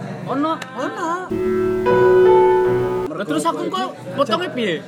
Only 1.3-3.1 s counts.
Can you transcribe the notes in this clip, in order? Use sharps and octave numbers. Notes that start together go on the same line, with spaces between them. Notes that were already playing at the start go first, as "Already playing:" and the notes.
Already playing: A2 F#3
B2 F#3 B4
A4
B2 F#3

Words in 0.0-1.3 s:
Ono. Ono.